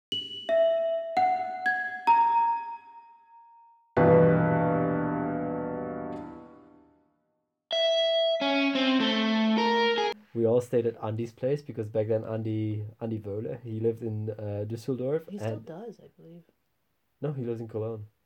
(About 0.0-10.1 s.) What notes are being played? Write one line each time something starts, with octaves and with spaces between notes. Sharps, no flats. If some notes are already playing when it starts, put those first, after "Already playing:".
F#7
E5
F#5
G#6
A#5
D#1 G2 B2 E3 B3 B4
E5
C#4
C4
A3
A#4
G#4